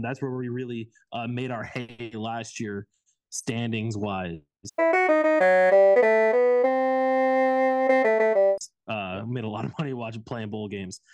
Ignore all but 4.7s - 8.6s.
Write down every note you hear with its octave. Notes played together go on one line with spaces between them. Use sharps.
E4
F#4
D#4
D#4
F#3
G3
B3
A3
B3
C4
C4
A3
A3
G3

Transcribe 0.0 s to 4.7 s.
That's where we really uh, made our hay last year, standings wise.